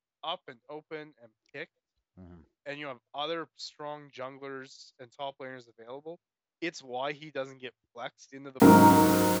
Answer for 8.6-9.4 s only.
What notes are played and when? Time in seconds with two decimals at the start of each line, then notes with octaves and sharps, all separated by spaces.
8.62 G#2 F#3 D#4 A#4